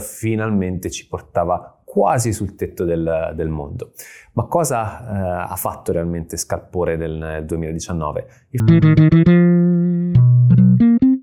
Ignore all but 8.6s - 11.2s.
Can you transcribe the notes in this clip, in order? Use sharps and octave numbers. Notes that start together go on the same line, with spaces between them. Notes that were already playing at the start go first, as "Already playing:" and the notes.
Already playing: A2
E3
D#3
D#3
E3
F3
B2
F3
F#3
A#3
C4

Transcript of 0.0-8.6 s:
finalmente ci portava quasi sul tetto del, del mondo. Ma cosa eh, ha fatto realmente Scalpore nel 2019? Il